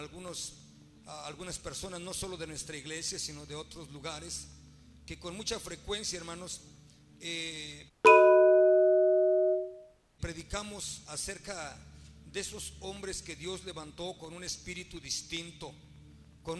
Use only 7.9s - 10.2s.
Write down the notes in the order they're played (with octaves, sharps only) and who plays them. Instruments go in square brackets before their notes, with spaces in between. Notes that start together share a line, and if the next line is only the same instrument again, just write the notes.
[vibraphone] F#4 D#5 [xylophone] A4 B5 D#7